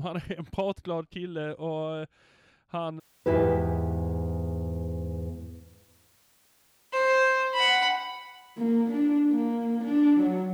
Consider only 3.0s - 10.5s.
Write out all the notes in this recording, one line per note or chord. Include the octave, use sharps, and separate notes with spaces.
E2 G#2 E4 G4 B4
C5
F#5 B5
A#3
D4
A#3
D4
F#3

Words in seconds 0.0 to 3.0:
Han är en pratglad kille och eh, han...